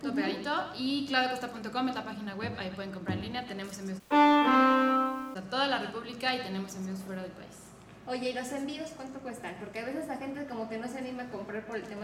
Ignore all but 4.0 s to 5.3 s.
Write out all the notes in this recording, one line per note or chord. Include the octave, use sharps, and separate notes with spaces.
D4
C4